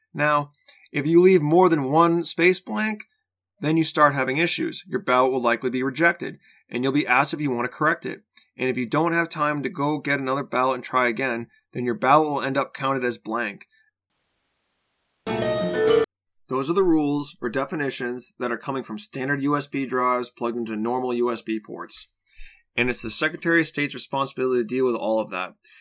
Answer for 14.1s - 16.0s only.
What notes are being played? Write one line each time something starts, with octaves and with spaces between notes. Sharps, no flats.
C2 A#2 A3 F#4 G#4
D#5
D#3 F3 D#4
B3 A4 F#6 A6
D2 C#3 A#4 D6 F#7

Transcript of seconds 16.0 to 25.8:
Those are the rules or definitions that are coming from standard USB drives plugged into normal USB ports. And it's the Secretary of State's responsibility to deal with all of that,